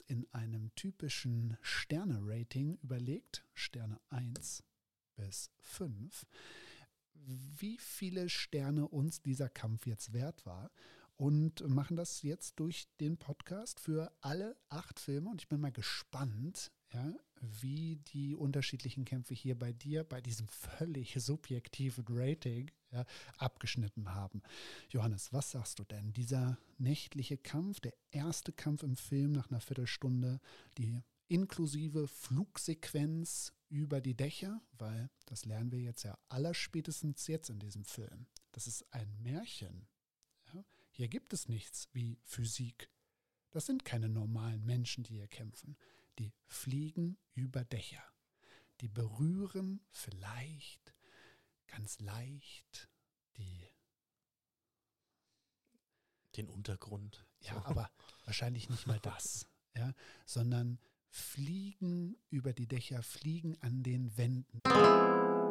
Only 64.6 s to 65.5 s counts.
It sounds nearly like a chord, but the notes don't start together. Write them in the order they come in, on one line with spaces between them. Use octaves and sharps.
C4 B3 G#3 F3 E4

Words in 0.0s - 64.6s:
in einem typischen Sterne-Rating überlegt, Sterne 1 bis 5, wie viele Sterne uns dieser Kampf jetzt wert war und machen das jetzt durch den Podcast für alle acht Filme. Und ich bin mal gespannt, ja, wie die unterschiedlichen Kämpfe hier bei dir bei diesem völlig subjektiven Rating ja, abgeschnitten haben. Johannes, was sagst du denn? Dieser nächtliche Kampf, der erste Kampf im Film nach einer Viertelstunde, die inklusive Flugsequenz über die Dächer, weil das lernen wir jetzt ja allerspätestens jetzt in diesem Film. Das ist ein Märchen. Ja? Hier gibt es nichts wie Physik. Das sind keine normalen Menschen, die hier kämpfen die fliegen über Dächer. Die berühren vielleicht ganz leicht die den Untergrund. Ja, aber wahrscheinlich nicht mal das, ja, sondern fliegen über die Dächer, fliegen an den Wänden